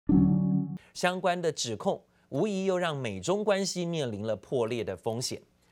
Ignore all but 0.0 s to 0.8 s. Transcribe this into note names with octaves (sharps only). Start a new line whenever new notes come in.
D3 F#3 C#4 D4